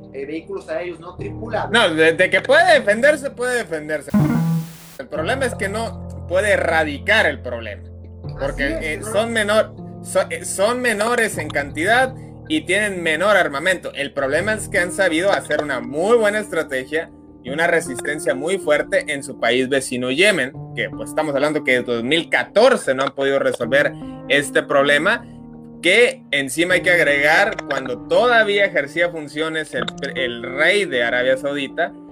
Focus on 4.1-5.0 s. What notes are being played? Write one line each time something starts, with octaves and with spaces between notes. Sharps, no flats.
G#3
D3
D4
A#3
E3